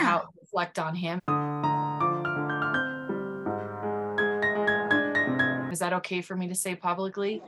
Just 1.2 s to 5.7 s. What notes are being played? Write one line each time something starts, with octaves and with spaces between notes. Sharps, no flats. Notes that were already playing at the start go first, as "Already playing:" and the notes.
D3 D#6
D3 A#5
F3 D6
F6
D3
G6
F6
C4 G6
G3
G#2
G#3
G#3 G#6
A#6
G#3
G#6
D4 G#6
A#6
C3
G#6